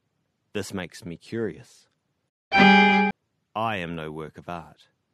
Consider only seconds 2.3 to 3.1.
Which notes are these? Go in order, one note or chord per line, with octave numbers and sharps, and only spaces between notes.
G3 G#4 G5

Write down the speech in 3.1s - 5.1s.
I am no work of art.